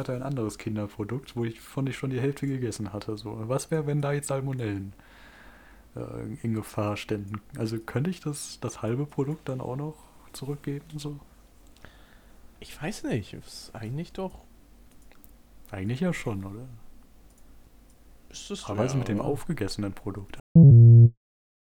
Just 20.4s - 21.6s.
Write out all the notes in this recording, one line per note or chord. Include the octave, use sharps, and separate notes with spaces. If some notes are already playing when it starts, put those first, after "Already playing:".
E3
C#3
A#2